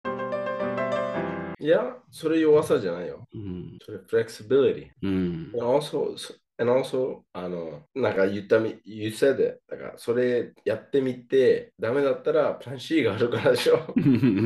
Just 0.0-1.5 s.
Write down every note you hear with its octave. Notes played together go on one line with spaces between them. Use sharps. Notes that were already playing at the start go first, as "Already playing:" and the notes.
B2 G3 C5
C5
D5
C5
B2 G3 D5
C5 E5
D5
C5
F2 E3 G3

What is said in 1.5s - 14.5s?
いや、それ弱さじゃないよ。うん。それ flexibility。うん。Also, and also あの、なんか言ったみ、you said it. だから、それやってみて、ダメだったら、プラン C があるからでしょ。